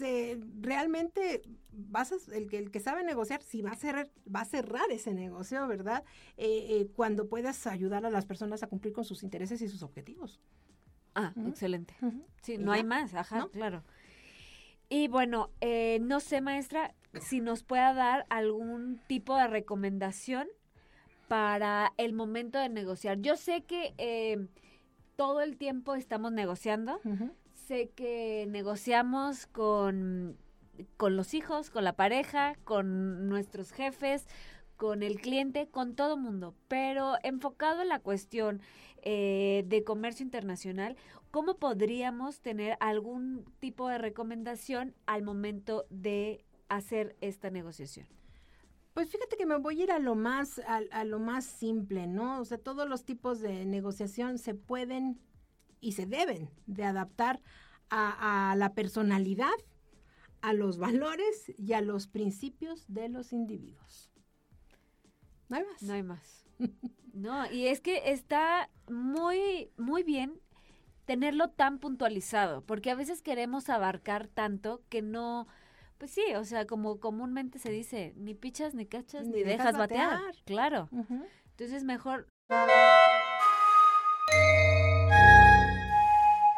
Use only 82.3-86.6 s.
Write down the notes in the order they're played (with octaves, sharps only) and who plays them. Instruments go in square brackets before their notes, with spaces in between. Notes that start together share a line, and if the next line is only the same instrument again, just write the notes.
[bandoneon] A#3 C5
E5 F#5 C6 E6
[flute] D#6
[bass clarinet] F#2 [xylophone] D#5 C7 [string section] D#6 C#7
[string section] B1 G#6 A#6 [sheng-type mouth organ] G#5
[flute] G#5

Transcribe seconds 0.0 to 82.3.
eh, realmente vas a, el, el que sabe negociar, sí va a cerrar, va a cerrar ese negocio, ¿verdad? Eh, cuando puedas ayudar a las personas a cumplir con sus intereses y sus objetivos. Ah, excelente. Sí, no hay más, ajá, claro. Y bueno, eh, no sé, maestra, si nos pueda dar algún tipo de recomendación para el momento de negociar. Yo sé que eh, todo el tiempo estamos negociando. Sé que negociamos con, con los hijos, con la pareja, con nuestros jefes, con el cliente, con todo mundo, pero enfocado en la cuestión eh, de comercio internacional, ¿cómo podríamos tener algún tipo de recomendación al momento de hacer esta negociación? Pues fíjate que me voy a ir a lo más, a, lo más simple, ¿no? O sea, todos los tipos de negociación se pueden y se deben de adaptar a, a la personalidad, a los valores y a los principios de los individuos. No hay más. No hay más. no, y es que está muy, muy bien tenerlo tan puntualizado, porque a veces queremos abarcar tanto que no, pues sí, o sea, como comúnmente se dice, ni pichas, ni cachas, ni, dejas, batear. Claro. Entonces, mejor,